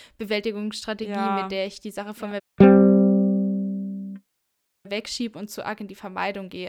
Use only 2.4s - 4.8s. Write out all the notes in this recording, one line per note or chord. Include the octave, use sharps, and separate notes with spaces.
G3 C4